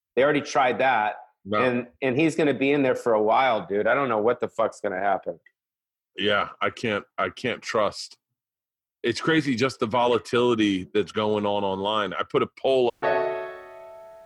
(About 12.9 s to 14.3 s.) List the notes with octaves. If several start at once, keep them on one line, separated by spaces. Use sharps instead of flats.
F#4 A4 C#5 D#5 E5